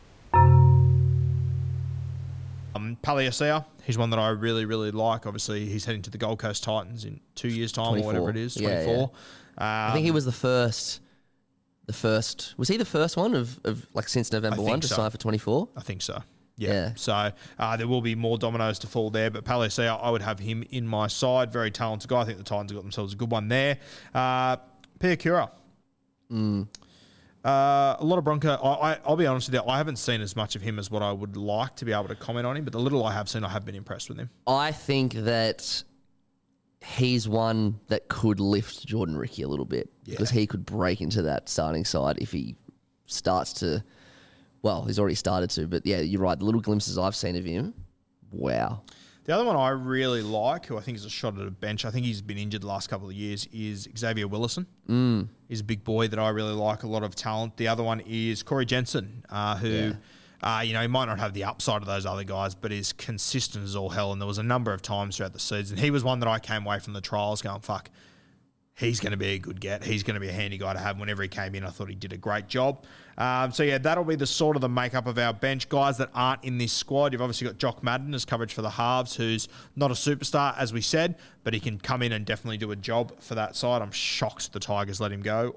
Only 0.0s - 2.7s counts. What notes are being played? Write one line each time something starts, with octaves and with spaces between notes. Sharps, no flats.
F#2 C3